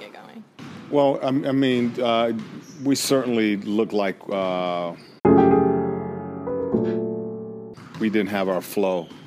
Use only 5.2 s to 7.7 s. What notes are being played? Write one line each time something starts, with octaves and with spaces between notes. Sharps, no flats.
F#2 C#3 F3 A3 G#4
G4
G#4
B4
A#4
A#2 F#3 A3 A4